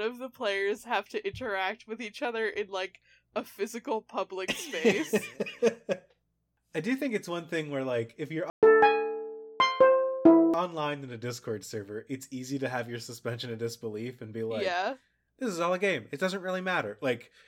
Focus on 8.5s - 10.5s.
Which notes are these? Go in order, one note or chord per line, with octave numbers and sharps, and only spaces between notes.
A4
G#5
C6
C5
E4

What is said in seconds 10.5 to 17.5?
online in a Discord server, it's easy to have your suspension of disbelief and be like, yeah. This is all a game. It doesn't really matter. Like,